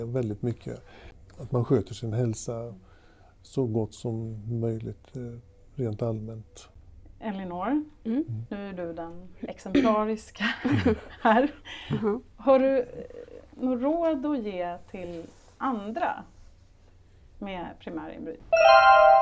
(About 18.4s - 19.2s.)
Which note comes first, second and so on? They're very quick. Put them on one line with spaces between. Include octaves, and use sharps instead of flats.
E5 F6 D#5 G5 C6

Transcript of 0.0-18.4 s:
är väldigt mycket att man sköter sin hälsa så gott som möjligt eh, rent allmänt. Elinor, mm. nu är du den exemplariska här. Mm. Har du något råd att ge till andra med primär